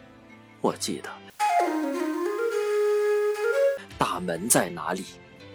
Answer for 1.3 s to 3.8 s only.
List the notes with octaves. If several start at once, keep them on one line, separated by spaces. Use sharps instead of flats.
G#5
F5
F4
D#4
C#4
F4
D#4
F4
G#4
A#4
G#4
G#4
A#4
C#5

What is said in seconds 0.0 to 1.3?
我记得